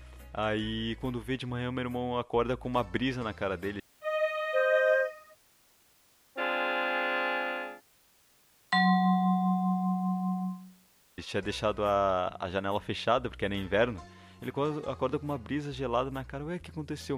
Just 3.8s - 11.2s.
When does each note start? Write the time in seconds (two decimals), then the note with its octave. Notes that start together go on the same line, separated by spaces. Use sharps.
4.00 D#5
4.53 C5
6.38 G#3 C4 D4 F4 G#4
8.72 F#3 C6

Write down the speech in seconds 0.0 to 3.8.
Aí quando vê de manhã, meu irmão acorda com uma brisa na cara dele.